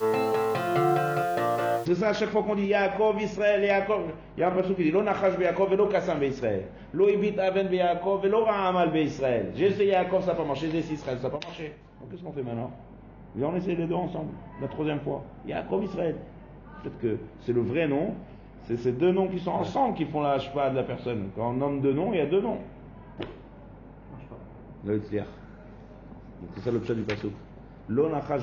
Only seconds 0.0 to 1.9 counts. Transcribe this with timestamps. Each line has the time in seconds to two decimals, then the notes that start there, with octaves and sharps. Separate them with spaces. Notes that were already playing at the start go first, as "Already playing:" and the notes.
Already playing: A2 A4
0.14 C4
0.34 A2
0.55 F3 F4
0.76 D3
0.96 F3
1.16 F3
1.37 A#2 D4
1.58 F3 D4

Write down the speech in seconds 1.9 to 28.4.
c'est ça à chaque fois qu'on dit Yaakov, Israël, Yaakov. Il y a un passage qui dit Lo nachash be Yaakov, velo kassam be Israël. Lo ibit aven be Yaakov, velo amal be Israël. J'ai essayé Yaakov, ça n'a pas marché. J'ai essayé Israël, ça n'a pas marché. Donc qu'est-ce qu'on fait maintenant? Viens, on essaie les deux ensemble. La troisième fois. Yaakov, Israël. Peut-être que c'est le vrai nom. C'est ces deux noms qui sont ensemble qui font la pas de la personne. Quand on nomme deux noms, il y a deux noms. marche pas. Lo itzliach. Donc c'est ça le pshat du pasuk.